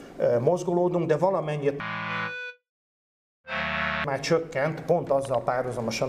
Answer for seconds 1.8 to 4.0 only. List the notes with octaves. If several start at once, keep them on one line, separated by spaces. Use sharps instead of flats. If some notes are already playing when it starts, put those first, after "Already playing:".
Already playing: A2 E3 G#3
B4
D#2 D#3 F#3 A3 C5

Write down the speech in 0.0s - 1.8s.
mozgolódunk, de valamennyit